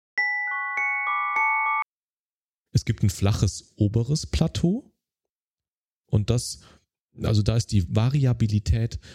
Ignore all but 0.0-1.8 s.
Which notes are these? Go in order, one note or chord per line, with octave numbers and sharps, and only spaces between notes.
G#5 B6
C#6 F#6
G#5 C#7
B5 D6
A5 C#7
D6